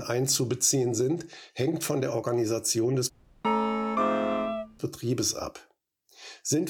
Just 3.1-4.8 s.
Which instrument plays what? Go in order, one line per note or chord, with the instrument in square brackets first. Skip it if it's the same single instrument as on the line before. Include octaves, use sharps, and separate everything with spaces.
[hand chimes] A3 [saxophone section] C#4 A4 [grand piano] A#5
[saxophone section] G#2 F3 C4 [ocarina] E5 [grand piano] D6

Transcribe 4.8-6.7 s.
Betriebes ab. Sind